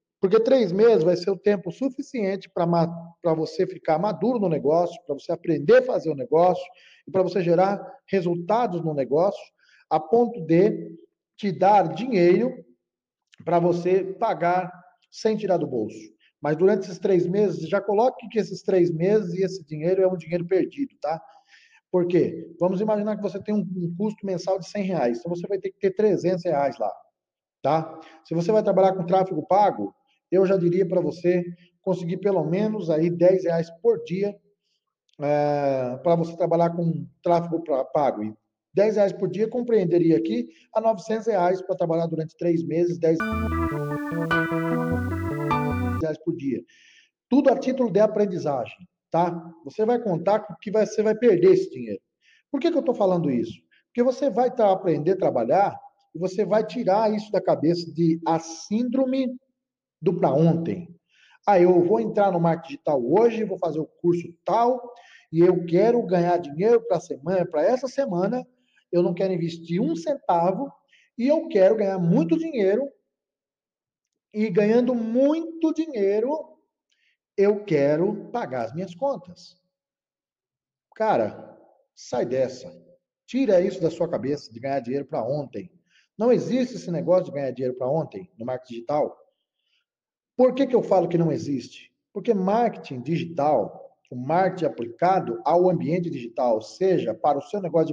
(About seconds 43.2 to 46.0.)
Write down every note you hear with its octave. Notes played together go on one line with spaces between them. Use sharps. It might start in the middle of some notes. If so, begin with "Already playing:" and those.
Already playing: A3 D6 F#6
E2
E4
D3
D4
E3
E4 D6 F#6
E3
B3
F#2
E4
D3
B3 A5 D6
F#2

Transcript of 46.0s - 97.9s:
reais por dia. Tudo a título de aprendizagem, tá? Você vai contar que você vai perder esse dinheiro. Por que, que eu estou falando isso? Porque você vai tá, aprender a trabalhar e você vai tirar isso da cabeça de a síndrome do para ontem. Ah, eu vou entrar no marketing digital hoje, vou fazer o curso tal, e eu quero ganhar dinheiro para semana, para essa semana, eu não quero investir um centavo e eu quero ganhar muito dinheiro. E ganhando muito dinheiro, eu quero pagar as minhas contas. Cara, sai dessa. Tira isso da sua cabeça de ganhar dinheiro para ontem. Não existe esse negócio de ganhar dinheiro para ontem no marketing digital. Por que, que eu falo que não existe? Porque marketing digital, o marketing aplicado ao ambiente digital, seja para o seu negócio de